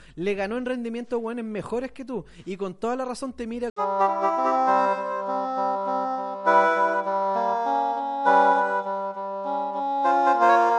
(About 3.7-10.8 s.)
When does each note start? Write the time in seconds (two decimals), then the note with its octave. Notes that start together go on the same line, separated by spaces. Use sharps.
3.77 G3 G#4
4.00 G4
4.08 E4
4.22 G4
4.38 C4
4.45 G4
4.67 G3 C5
4.96 G3
5.27 C4
5.56 G3
5.86 C4
6.17 G3
6.46 E4 B4
6.76 G3
7.05 G3
7.35 A#3
7.65 C#4
7.95 C#4
8.25 G3 B4
8.55 G3
8.84 G3
9.15 G3
9.45 C#4
9.74 C#4
10.04 F4 C5
10.26 C5
10.34 A#3
10.41 C5
10.49 C#5